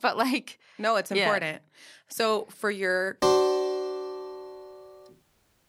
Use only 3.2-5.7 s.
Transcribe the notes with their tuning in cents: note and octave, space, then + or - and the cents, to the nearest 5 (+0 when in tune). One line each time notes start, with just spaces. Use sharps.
D4 +0 F#4 +30 C5 +0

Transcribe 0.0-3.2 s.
but like No, it's Yeah. important. So for your